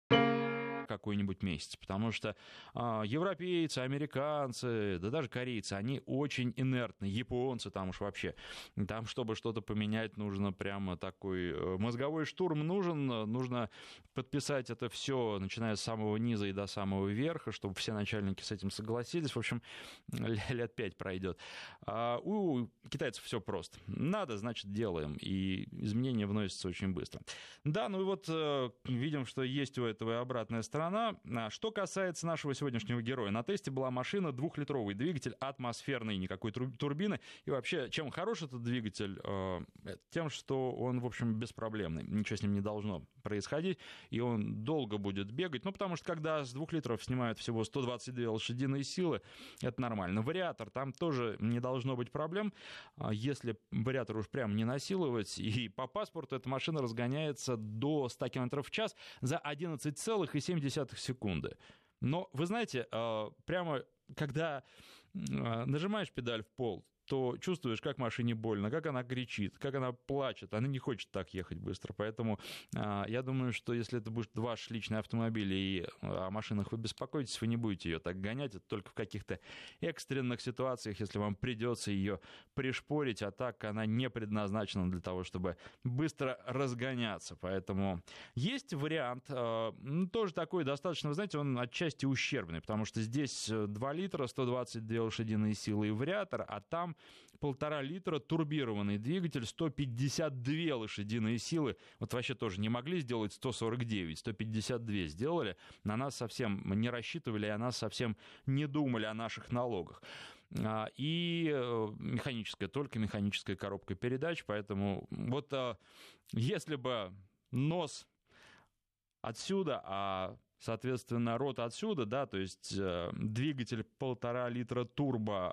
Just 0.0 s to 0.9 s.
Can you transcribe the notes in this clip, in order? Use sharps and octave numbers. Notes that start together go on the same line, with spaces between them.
C#3 A#3 F#7